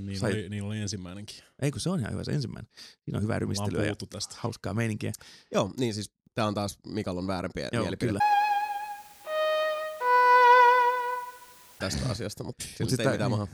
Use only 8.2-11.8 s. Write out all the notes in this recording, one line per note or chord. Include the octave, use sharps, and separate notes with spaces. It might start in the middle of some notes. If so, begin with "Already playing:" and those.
Already playing: G#5
D#5
B4